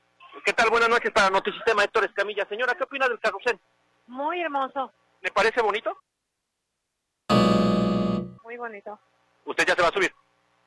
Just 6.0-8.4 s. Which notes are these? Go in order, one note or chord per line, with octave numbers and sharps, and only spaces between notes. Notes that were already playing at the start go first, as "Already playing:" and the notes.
B1 A#2 G#3